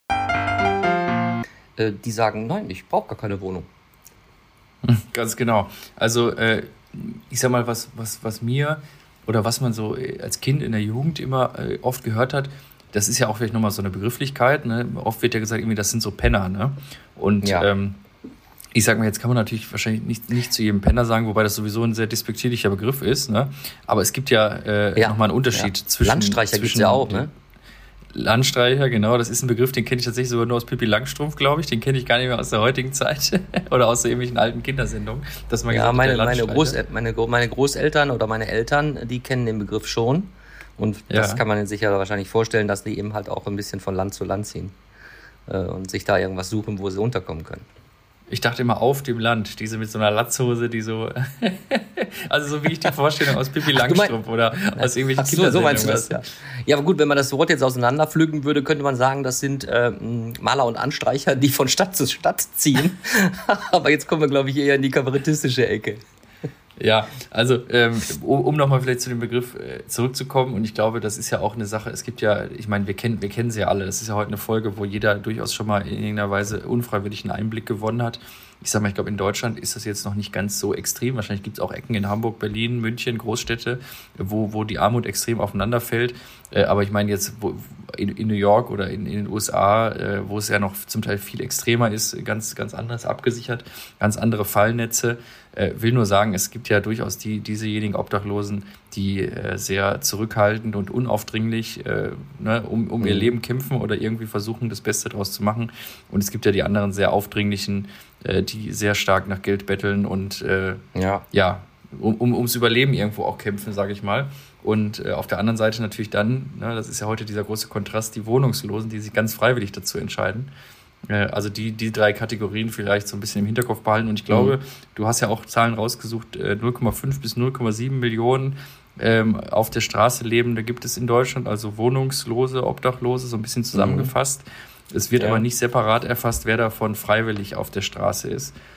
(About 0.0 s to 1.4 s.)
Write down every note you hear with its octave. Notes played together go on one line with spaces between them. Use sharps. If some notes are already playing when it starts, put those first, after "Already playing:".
G1 G5
F5
G1
F5
G3 F5
G5
F3 F5
A#2